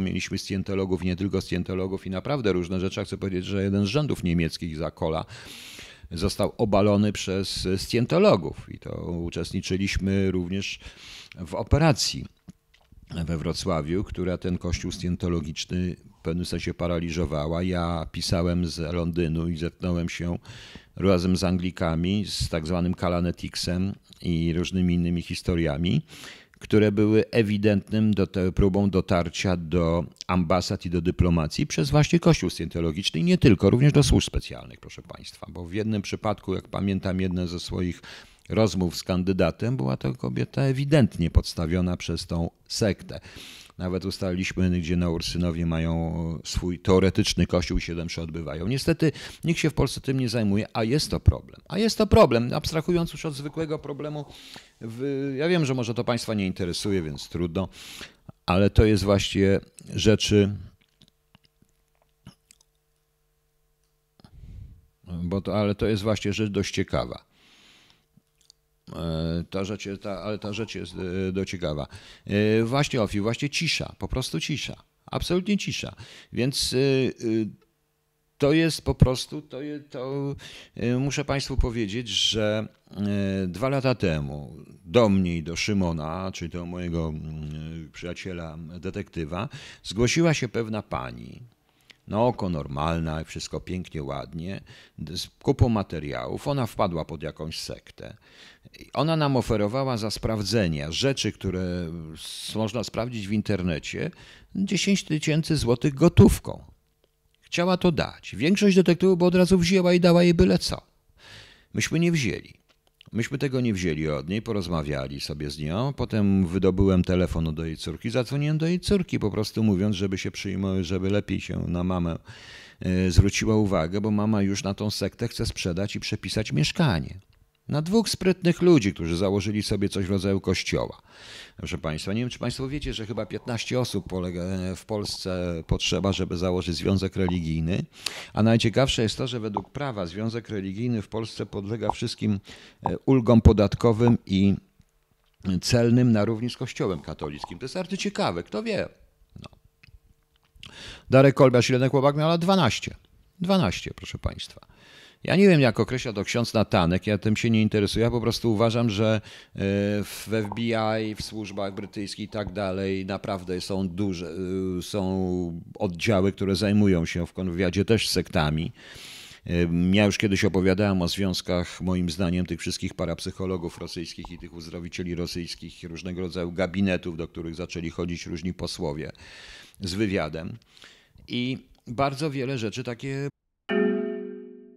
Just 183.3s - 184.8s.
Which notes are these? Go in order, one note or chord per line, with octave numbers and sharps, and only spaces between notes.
G3 A3 B3 F#4 G#4